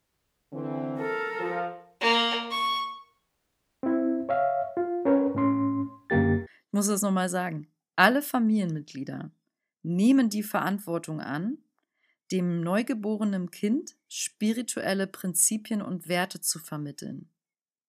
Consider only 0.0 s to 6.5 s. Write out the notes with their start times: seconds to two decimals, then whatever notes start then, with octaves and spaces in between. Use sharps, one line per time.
0.52 D3 E3 C4
0.99 A4 A#4
1.39 F3
2.01 A#3
2.51 C#6
3.83 C4 E4
4.29 C#5 E5 F5
4.77 F4
5.05 C#4 A#4 B4 C#5
5.35 A2 C#4 C6
6.10 F#2 D3 A#3 G4 A6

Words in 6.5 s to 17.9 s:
muss es nochmal sagen, alle Familienmitglieder nehmen die Verantwortung an, dem neugeborenen Kind spirituelle Prinzipien und Werte zu vermitteln.